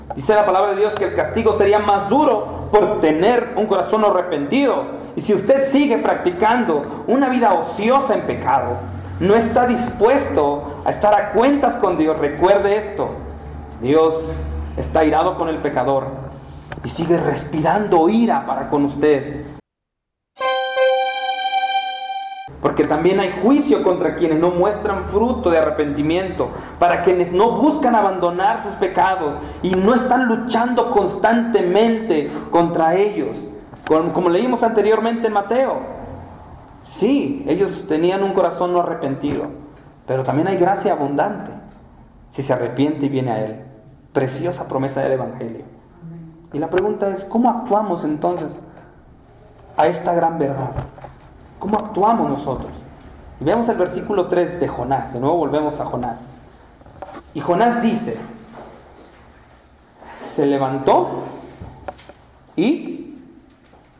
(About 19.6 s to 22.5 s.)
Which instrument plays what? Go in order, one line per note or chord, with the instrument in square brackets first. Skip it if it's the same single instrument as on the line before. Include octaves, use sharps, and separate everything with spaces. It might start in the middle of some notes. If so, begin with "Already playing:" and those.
[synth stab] C5 [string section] G5
[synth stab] C5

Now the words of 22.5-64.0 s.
Porque también hay juicio contra quienes no muestran fruto de arrepentimiento, para quienes no buscan abandonar sus pecados y no están luchando constantemente contra ellos. Como, leímos anteriormente en Mateo. Sí, ellos tenían un corazón no arrepentido, pero también hay gracia abundante si se arrepiente y viene a Él. Preciosa promesa del Evangelio. Y la pregunta es, ¿cómo actuamos entonces a esta gran verdad? ¿Cómo actuamos nosotros? Y veamos el versículo 3 de Jonás. De nuevo volvemos a Jonás. Y Jonás dice, se levantó y